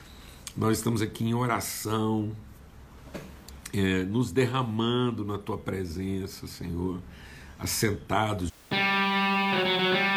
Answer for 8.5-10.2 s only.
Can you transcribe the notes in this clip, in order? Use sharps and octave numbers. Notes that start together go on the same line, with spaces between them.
G3
F#3
F#3
F#3
G3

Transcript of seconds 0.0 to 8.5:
Nós estamos aqui em oração, é, nos derramando na tua presença, Senhor, assentados